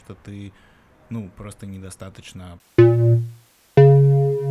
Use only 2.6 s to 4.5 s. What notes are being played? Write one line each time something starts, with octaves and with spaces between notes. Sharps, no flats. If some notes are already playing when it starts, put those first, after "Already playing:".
A#2
C#3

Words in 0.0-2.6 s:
что ты, ну, просто недостаточно